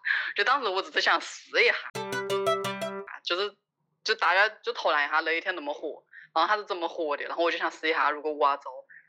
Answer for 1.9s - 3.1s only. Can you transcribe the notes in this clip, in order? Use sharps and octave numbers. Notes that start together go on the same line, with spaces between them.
G3 A4
B4
G3 D5
E5
G3 D5
E5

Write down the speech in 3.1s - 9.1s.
就是就大家就投篮一下那一天那么火，然后它是怎么火的，然后我就想试一下，如果我要做，